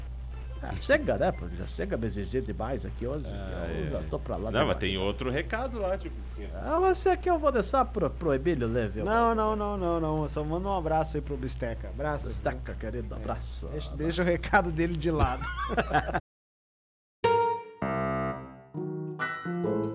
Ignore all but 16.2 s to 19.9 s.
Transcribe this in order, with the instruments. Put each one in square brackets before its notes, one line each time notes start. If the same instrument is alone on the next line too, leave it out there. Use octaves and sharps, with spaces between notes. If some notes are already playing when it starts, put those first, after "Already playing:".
[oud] A#4
[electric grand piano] C2
[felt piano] D#3 F#3
D6 E6 F#6 A#6 B6
F3
A1 G#3 A3 E4 A4 C5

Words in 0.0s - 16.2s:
Ah, chega, né? pô, Já chega me exigir demais aqui hoje. que eu já tô pra lá. Não, mas tem outro recado lá, tipo assim. Ah, mas aqui eu vou deixar pro, pro Emílio Leve. Não, não, não, não, não. Só manda um abraço aí pro Bisteca. Abraço. Bisteca, querido, abraço. Deixa, deixa o recado dele de lado.